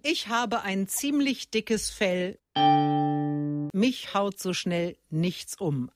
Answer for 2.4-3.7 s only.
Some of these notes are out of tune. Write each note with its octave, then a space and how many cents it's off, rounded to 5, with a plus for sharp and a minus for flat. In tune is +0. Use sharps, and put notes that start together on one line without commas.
D3 +0 G5 +0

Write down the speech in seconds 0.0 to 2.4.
Ich habe ein ziemlich dickes Fell.